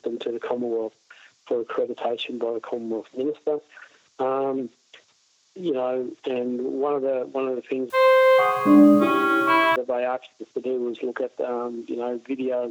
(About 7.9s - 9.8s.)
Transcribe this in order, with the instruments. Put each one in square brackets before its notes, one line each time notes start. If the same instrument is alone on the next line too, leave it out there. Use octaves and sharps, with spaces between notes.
[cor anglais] C5
[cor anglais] G#4 [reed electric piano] F#5 C#6
[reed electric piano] G#3 D4 D5
[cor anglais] C#4 [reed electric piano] E4 G4
[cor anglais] E4 [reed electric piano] B5 C#6